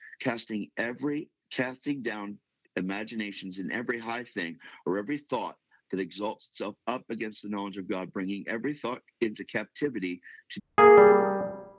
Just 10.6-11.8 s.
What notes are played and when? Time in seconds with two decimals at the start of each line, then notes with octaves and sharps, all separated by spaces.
10.78 A#3 G#4
10.98 G3